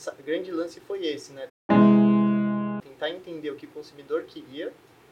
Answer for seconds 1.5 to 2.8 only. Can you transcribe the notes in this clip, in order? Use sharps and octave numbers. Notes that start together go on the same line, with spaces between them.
C3 E3 G#3